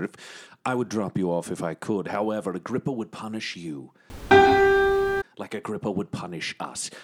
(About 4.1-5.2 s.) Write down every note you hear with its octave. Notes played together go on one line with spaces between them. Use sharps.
G4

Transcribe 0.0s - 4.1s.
If I would drop you off if I could. However, Agrippa would punish you.